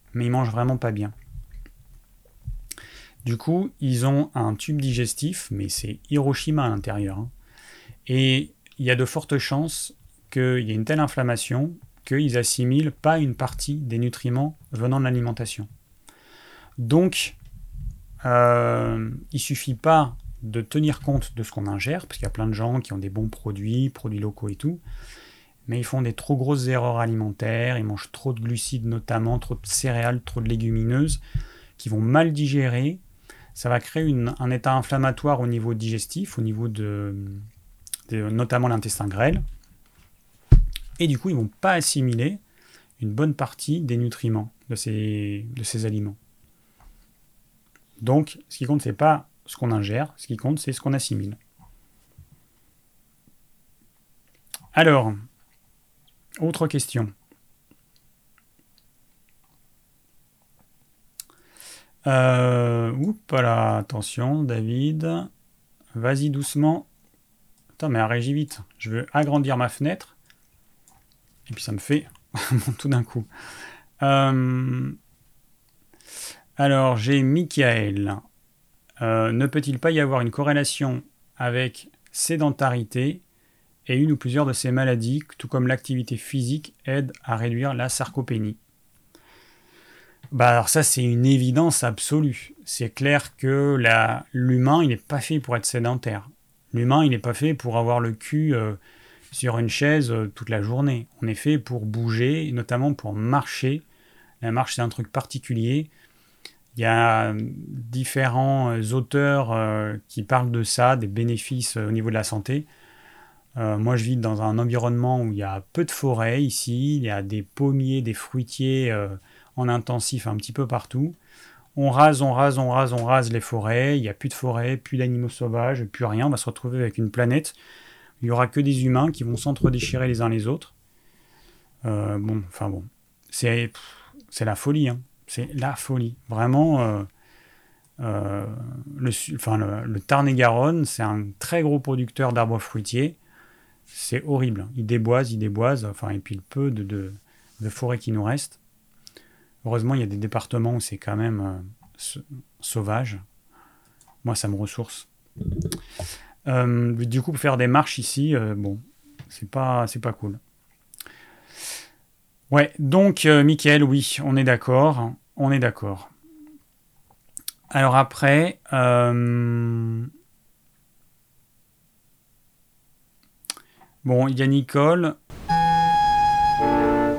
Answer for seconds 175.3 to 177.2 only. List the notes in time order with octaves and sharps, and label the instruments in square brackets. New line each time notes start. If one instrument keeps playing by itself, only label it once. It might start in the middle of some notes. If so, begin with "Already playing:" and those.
[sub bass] E3 [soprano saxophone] G#5
[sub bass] G1
[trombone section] A#2 D4 A4